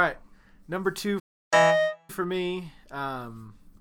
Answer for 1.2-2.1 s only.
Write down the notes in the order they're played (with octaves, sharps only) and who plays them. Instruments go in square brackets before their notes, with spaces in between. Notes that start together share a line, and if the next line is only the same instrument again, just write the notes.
[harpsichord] E3 [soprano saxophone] D#5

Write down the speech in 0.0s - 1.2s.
right, number two